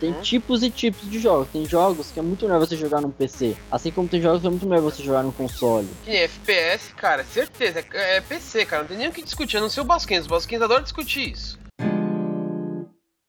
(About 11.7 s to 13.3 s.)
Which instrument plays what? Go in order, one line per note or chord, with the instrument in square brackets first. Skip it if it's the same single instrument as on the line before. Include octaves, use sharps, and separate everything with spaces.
[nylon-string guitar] D3 F3 G3 G#3 B3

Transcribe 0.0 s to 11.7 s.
tem tipos e tipos de jogos. Tem jogos que é muito melhor você jogar no PC. Assim como tem jogos que é muito melhor você jogar no console. Nem FPS, cara, certeza, é, é PC, cara, não tem nem o que discutir, a não ser o Basquens. O Basquens adora discutir isso.